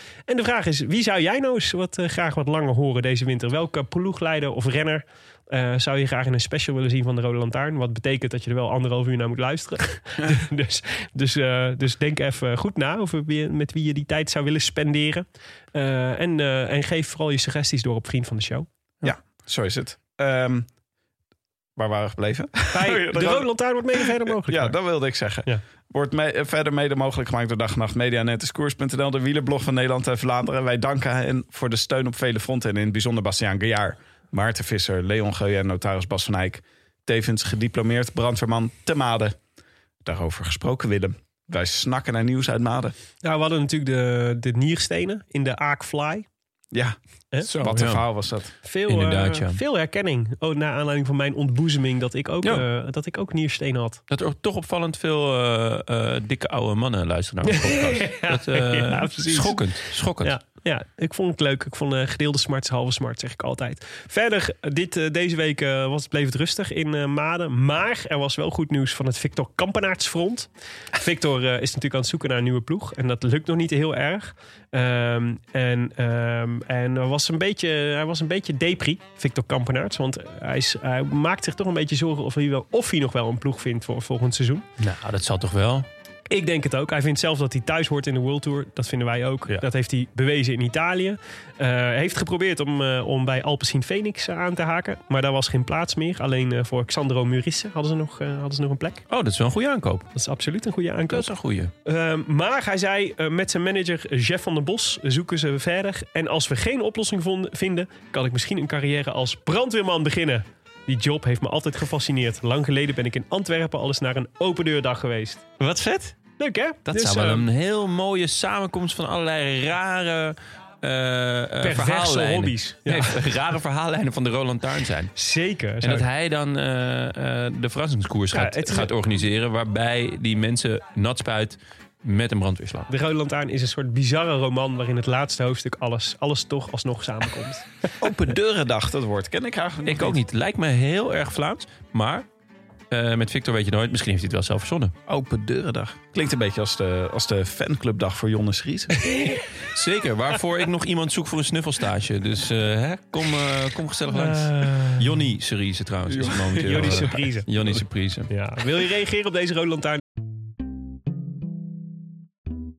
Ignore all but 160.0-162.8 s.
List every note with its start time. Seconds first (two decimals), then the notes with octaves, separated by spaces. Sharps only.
160.17 A2
160.59 C2 C4
161.07 C#3 E3 F3
161.42 E3 G3
162.46 D#2 B3